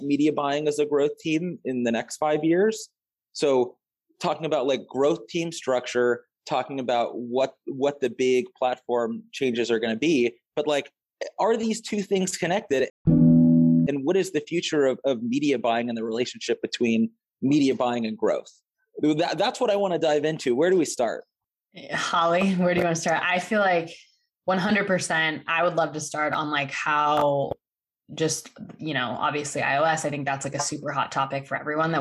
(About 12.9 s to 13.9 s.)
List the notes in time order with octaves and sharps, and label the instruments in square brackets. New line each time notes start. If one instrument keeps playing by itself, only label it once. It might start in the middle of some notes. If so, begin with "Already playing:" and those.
[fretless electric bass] E3 B3 D4